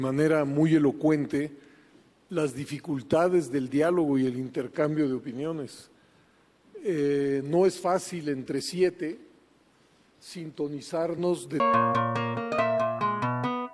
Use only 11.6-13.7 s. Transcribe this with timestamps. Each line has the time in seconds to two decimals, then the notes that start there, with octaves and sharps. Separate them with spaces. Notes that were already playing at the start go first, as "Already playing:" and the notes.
Already playing: A#3 C#5
11.74 A#2
11.95 A#2
12.15 A#3
12.37 A#3
12.52 D#5
12.58 A#2 E5
12.79 A#2
13.01 G#3
13.22 B2
13.44 B3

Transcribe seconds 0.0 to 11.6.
manera muy elocuente las dificultades del diálogo y el intercambio de opiniones. Eh, no es fácil entre siete sintonizarnos de